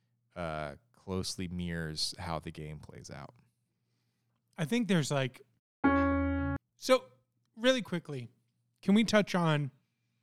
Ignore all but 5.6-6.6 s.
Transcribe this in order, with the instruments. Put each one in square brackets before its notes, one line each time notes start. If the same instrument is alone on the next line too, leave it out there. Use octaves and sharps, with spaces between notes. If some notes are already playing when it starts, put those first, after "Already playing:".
[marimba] E2 [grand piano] C#4
[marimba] E2
C#3